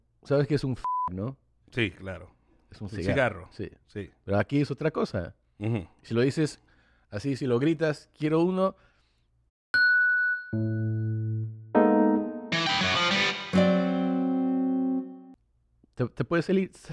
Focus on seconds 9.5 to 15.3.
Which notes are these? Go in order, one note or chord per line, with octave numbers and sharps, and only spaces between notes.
F#6
A2
G#3 A#3 B3 D#4 A4
E3
B4 G5
F#2 F#3
F3
G3 B3
F#3 C4 D5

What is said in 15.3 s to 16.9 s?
te, te puede salir,